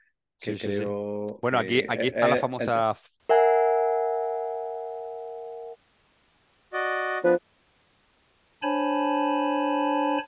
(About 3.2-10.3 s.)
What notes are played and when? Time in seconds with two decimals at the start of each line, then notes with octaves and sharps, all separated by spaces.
3.29 A#4 E5 F#5 G#5
6.73 F#4 D5 D#5
7.24 F3 B3 D4 B4
8.63 D4 C5 C#5 G#5 A5 B5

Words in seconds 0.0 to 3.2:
que. Bueno, aquí, aquí está la famosa